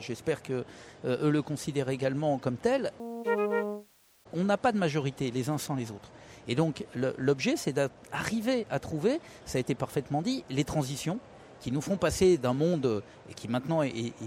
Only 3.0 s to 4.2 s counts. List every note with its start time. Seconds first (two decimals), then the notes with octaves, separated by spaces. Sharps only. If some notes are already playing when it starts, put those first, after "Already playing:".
Already playing: A#3
3.25 G#3 A#4
3.37 G#4
3.50 A#4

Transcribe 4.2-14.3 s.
On n'a pas de majorité les uns sans les autres. Et donc l'objet, c'est d'arriver à trouver, ça a été parfaitement dit, les transitions qui nous font passer d'un monde et qui maintenant est,